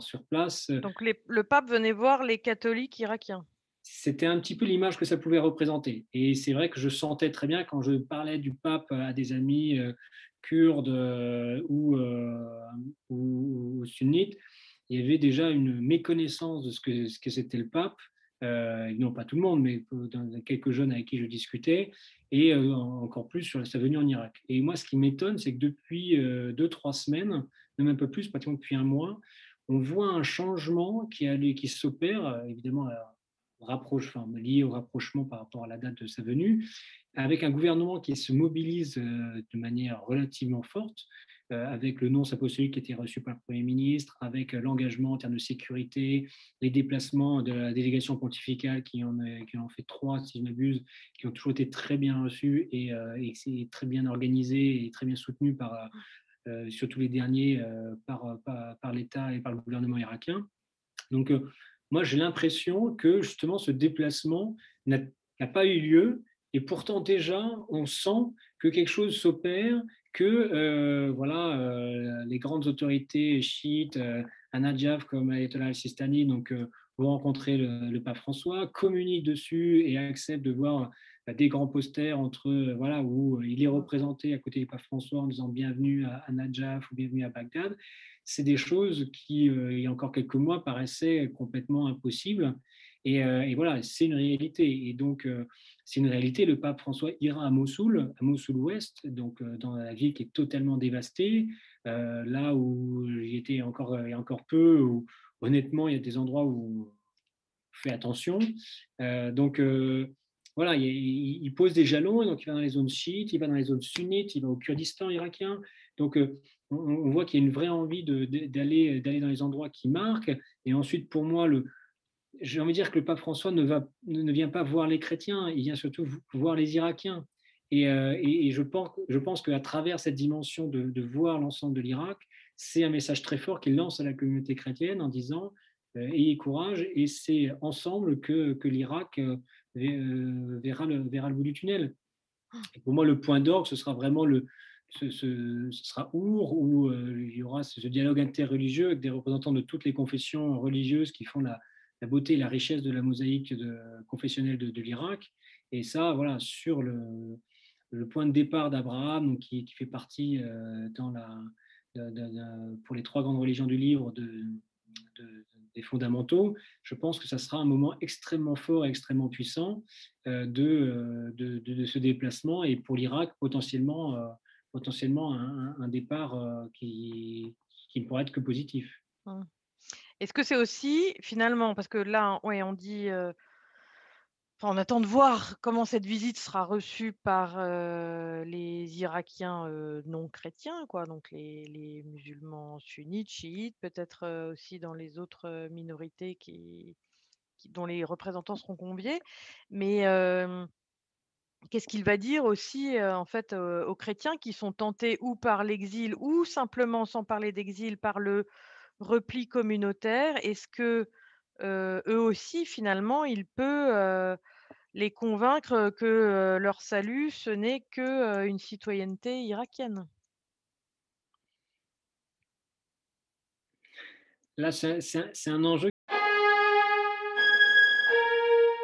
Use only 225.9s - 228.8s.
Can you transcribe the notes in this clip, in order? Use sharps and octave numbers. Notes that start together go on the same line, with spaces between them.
G#4
G#6
A#4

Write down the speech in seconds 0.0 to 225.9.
sur place. Donc le pape venait voir les catholiques irakiens c'était un petit peu l'image que ça pouvait représenter. Et c'est vrai que je sentais très bien quand je parlais du pape à des amis kurdes euh, euh, ou, sunnites, il y avait déjà une méconnaissance de ce que, ce que c'était le pape euh, non pas tout le monde, mais quelques jeunes avec qui je discutais, et euh, encore plus sur sa venue en Irak. Et moi, ce qui m'étonne, c'est que depuis euh, deux, trois semaines, même un peu plus, pratiquement depuis un mois, on voit un changement qui, qui s'opère, évidemment, rapproche, lié au rapprochement par rapport à la date de sa venue, avec un gouvernement qui se mobilise de manière relativement forte, euh, avec le non apostolique qui été reçu par le Premier ministre, avec euh, l'engagement en termes de sécurité, les déplacements de la délégation pontificale qui en, qui fait trois, si je m'abuse, qui ont toujours été très bien reçus et, euh, et très bien organisé et très bien soutenu par, surtout les derniers, par, par l'État et par le gouvernement irakien. Donc, moi, j'ai l'impression que justement ce déplacement n'a pas eu lieu. Et pourtant déjà on sent que quelque chose s'opère que euh, voilà, euh, les grandes autorités chiites, euh, à Najaf comme Ayatollah al-Sistani, donc vont rencontrer le, pape François, communiquent dessus et acceptent de voir des grands posters entre voilà où il est représenté à côté du pape François en disant bienvenue à, Najaf ou bienvenue à Bagdad. C'est des choses qui, il y a encore quelques mois, paraissaient complètement impossibles. Euh, et, voilà, c'est une réalité. Et donc, euh, c'est une réalité. Le pape François ira à Mossoul, à Mossoul-Ouest, donc euh, dans la ville qui est totalement dévastée, là où j'y étais encore, il encore peu, où honnêtement, il y a des endroits où on fait attention. donc, voilà, il, pose des jalons, donc il va dans les zones chiites, il va dans les zones sunnites, il va au Kurdistan irakien. Donc, on, on voit qu'il y a une vraie envie d'aller dans les endroits qui marquent. Et ensuite, pour moi, j'ai envie de dire que le pape François ne, vient pas voir les chrétiens, il vient surtout voir les Irakiens. Et, euh, je pense, je pense qu'à travers cette dimension de, voir l'ensemble de l'Irak, c'est un message très fort qu'il lance à la communauté chrétienne en disant euh, ayez courage et c'est ensemble que, que l'Irak euh, verra, le, verra le bout du tunnel. pour moi, le point d'orgue, ce sera vraiment le, ce, sera Our, où il y aura ce dialogue interreligieux avec des représentants de toutes les confessions religieuses qui font la, la beauté et la richesse de la mosaïque confessionnelle de, l'Irak. Et ça, voilà, sur le, le point de départ d'Abraham, qui, qui, fait partie euh, dans la, pour les trois grandes religions du livre de, des fondamentaux, je pense que ça sera un moment extrêmement fort et extrêmement puissant euh, euh, de, de, ce déplacement et pour l'Irak, potentiellement, potentiellement un, départ qui, qui ne pourrait être que positif. Hum. Est-ce que c'est aussi, finalement, parce que là, ouais, on dit, euh, on attend de voir comment cette visite sera reçue par euh, les Irakiens euh, non chrétiens, quoi, donc les, musulmans sunnites, chiites, peut-être aussi dans les autres minorités dont les représentants seront conviés. Mais qu'est-ce qu'il va dire aussi, en fait, aux chrétiens qui sont tentés ou par l'exil ou simplement, sans parler d'exil, par le repli communautaire, est-ce que eux aussi, finalement, il peut les convaincre que leur salut, ce n'est qu'une citoyenneté irakienne. Là, c'est un, enjeu